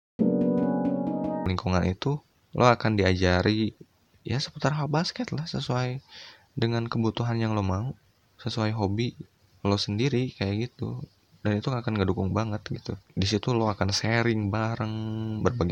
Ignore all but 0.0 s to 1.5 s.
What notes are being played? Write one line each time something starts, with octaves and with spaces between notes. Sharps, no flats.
C#3 F#3 A#3 B3 D4
B3
C#4
C4
C#4
D#4
D#4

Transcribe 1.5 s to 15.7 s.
lingkungan itu lo akan diajari ya seputar hal basket lah sesuai dengan kebutuhan yang lo mau sesuai hobi lo sendiri kayak gitu dan itu akan ngedukung banget gitu. Di situ lo akan sharing bareng berbagi